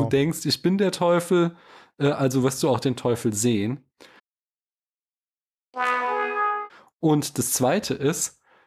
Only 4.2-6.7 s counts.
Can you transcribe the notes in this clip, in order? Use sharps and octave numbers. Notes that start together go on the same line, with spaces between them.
B3
G#4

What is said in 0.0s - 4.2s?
Du denkst, ich bin der Teufel, äh, also wirst du auch den Teufel sehen.